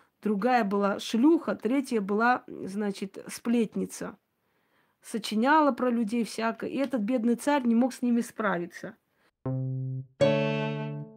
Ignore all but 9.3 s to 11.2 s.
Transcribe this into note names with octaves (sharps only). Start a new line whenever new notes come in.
C3
D3 A3 C#5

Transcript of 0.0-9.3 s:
другая была шлюха, третья была, значит, сплетница. Сочиняла про людей всякое. И этот бедный царь не мог с ними справиться